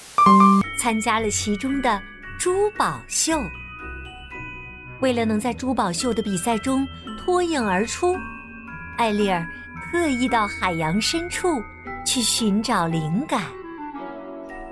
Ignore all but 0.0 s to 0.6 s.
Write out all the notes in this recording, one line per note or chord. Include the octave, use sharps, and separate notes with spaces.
D6
G3 C6
D6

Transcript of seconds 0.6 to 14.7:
参加了其中的珠宝秀。为了能在珠宝秀的比赛中脱颖而出，艾丽儿特意到海洋深处去寻找灵感。